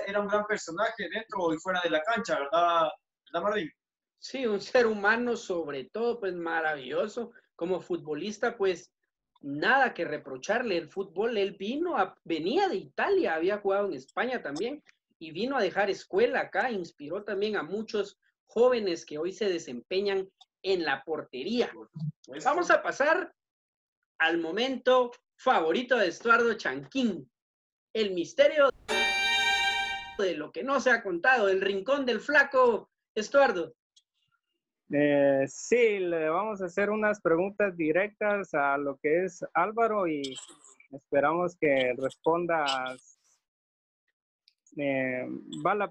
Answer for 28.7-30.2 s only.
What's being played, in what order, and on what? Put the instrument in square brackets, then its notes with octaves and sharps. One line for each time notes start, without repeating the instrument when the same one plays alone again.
[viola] G5 A#5